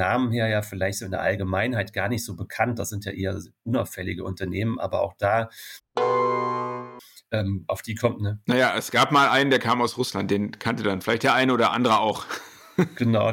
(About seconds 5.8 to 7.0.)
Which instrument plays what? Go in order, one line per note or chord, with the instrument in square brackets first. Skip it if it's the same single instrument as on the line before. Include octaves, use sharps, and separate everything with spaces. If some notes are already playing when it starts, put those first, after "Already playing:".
[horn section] B2 [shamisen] B3 [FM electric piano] G4 A4 B4 [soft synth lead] C6